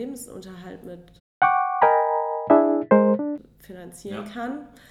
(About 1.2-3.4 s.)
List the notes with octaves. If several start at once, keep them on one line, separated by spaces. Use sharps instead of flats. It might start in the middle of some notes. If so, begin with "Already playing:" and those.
F#5 G5 C#6 D6
A#4 D#5 G5 G#5 A#5 B5
D4 E4 G#4 E5
G#3 A#4 C5
D4